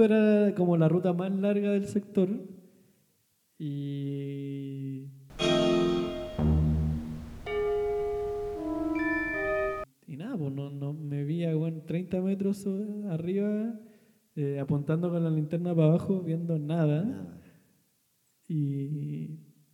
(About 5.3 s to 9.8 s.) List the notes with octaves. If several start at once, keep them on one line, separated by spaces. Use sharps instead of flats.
D#3 F3 A3 C4 D#4 A#4
D#2
G#4 F5
D#4 E4
A6 D7
G4 D#5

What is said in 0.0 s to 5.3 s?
era como la ruta más larga del sector. Y,